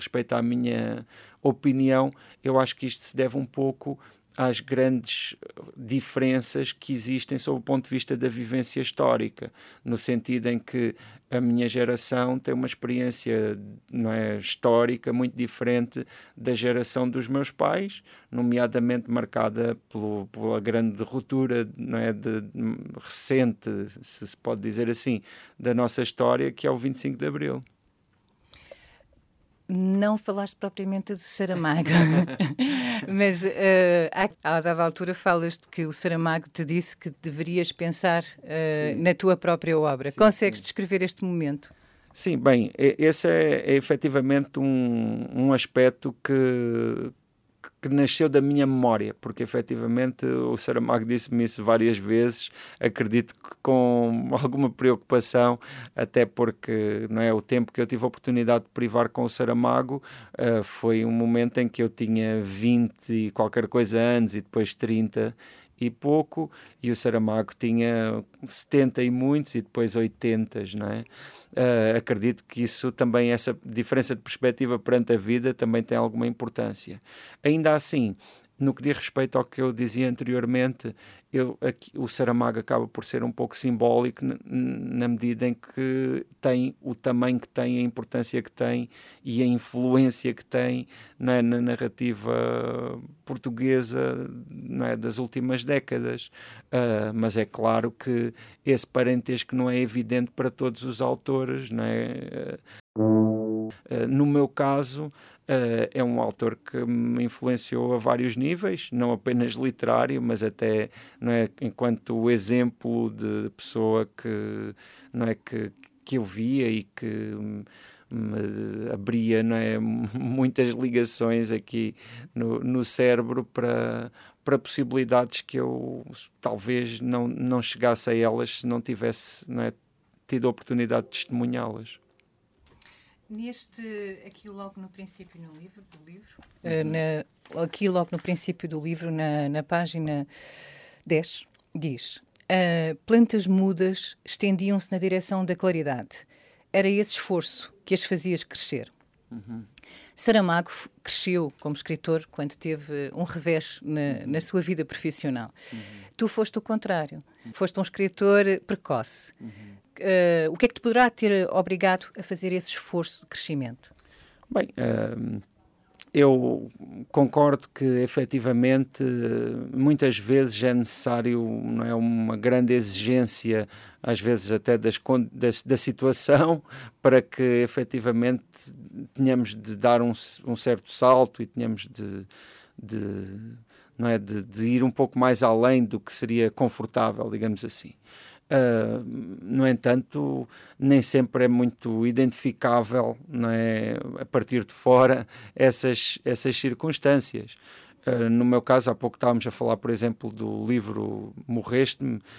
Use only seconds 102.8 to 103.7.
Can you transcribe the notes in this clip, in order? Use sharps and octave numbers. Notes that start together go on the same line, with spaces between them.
A2